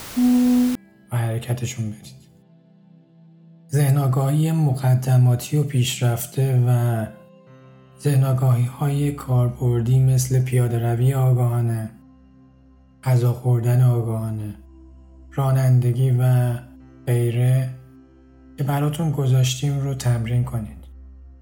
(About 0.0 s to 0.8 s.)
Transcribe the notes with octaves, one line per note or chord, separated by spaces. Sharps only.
B3